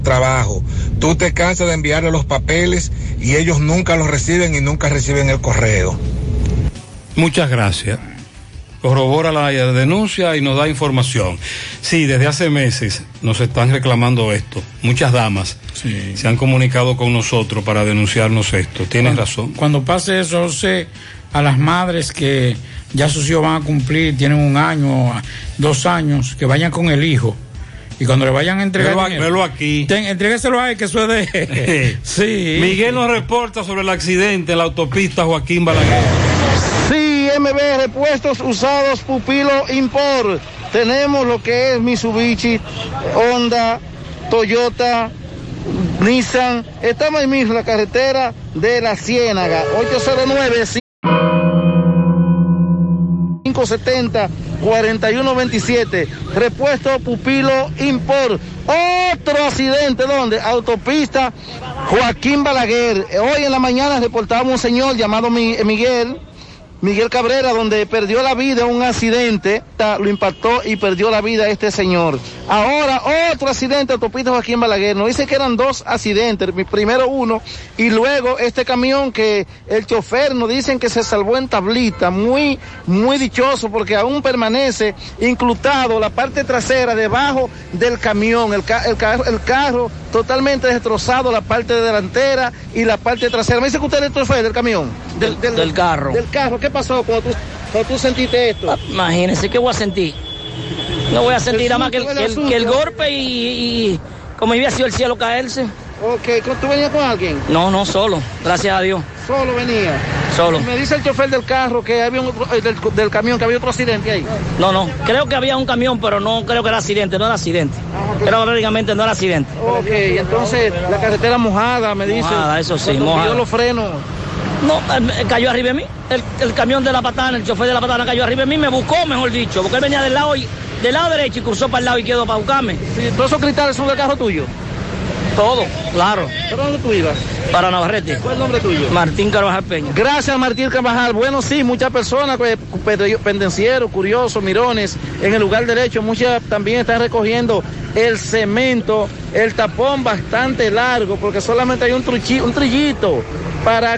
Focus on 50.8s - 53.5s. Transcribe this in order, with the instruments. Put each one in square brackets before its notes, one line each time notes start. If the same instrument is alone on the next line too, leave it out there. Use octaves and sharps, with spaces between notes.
[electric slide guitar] F2 E3 B4 C5 D#5